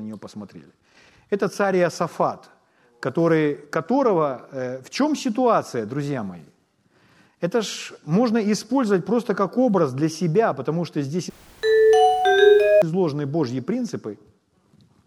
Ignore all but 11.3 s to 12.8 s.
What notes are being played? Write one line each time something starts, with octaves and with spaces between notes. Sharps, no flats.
A4
F#5
G4
G#4
D#5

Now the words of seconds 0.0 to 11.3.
нее посмотрели. Это царь Иосафат, который, которого... Э, в чем ситуация, друзья мои? Это ж можно использовать просто как образ для себя, потому что здесь